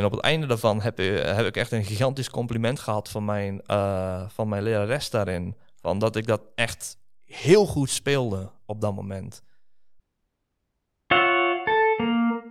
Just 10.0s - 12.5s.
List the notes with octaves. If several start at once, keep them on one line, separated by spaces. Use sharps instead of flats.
F4 C#5 E5 F#5
A4
A#3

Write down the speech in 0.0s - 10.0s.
En op het einde daarvan heb, heb ik echt een gigantisch compliment gehad van mijn, uh, van mijn lerares daarin. Van dat ik dat echt heel goed speelde op dat moment.